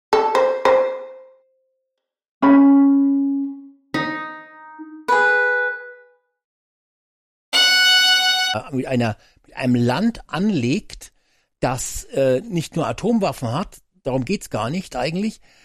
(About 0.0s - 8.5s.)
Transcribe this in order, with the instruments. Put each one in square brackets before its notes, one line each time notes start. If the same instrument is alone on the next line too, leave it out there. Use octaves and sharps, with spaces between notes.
[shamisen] A4
C5
C5
[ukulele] C#4 B5
[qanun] D#4
[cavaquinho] G#4 B4
[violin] F#5